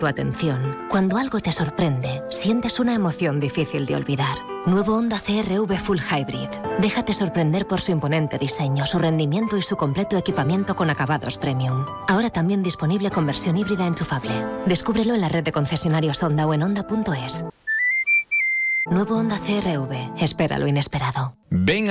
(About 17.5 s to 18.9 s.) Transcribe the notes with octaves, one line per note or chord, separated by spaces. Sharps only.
A6
B6
C7
D7
D7
C7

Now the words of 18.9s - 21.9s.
Nuevo Honda CRV. Espera lo inesperado. Ven